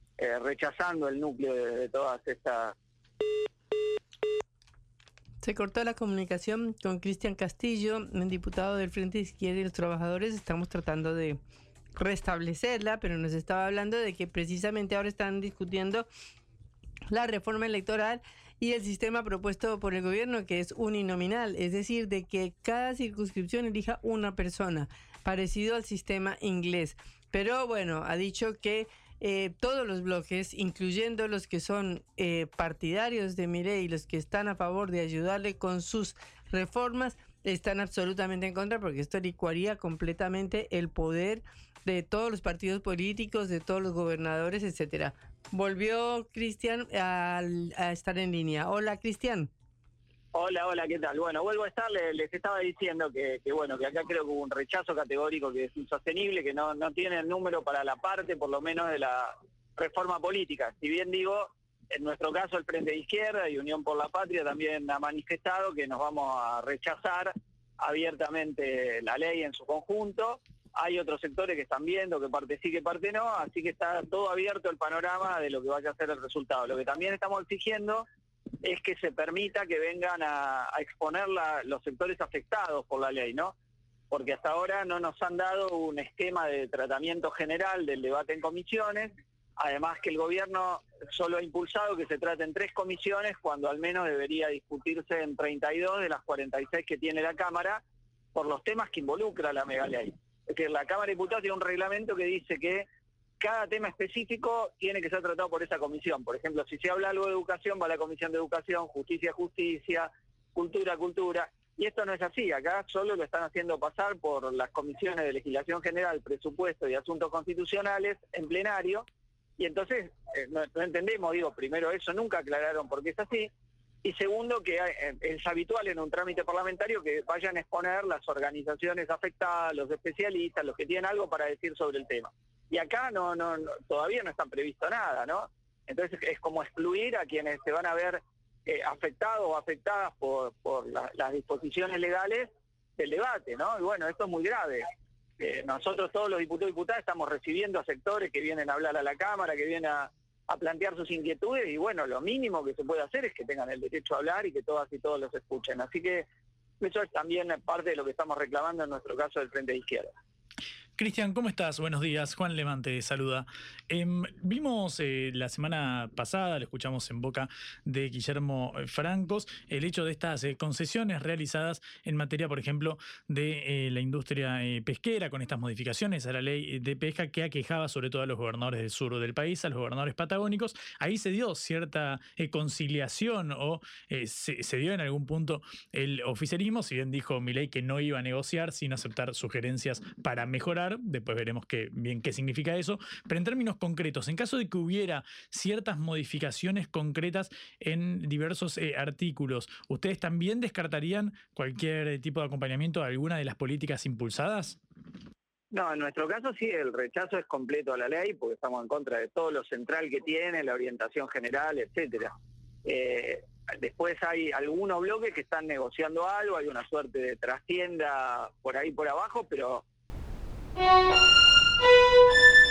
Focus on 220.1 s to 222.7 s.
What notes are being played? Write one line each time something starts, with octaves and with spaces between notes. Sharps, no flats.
F#4
F6
B4
A6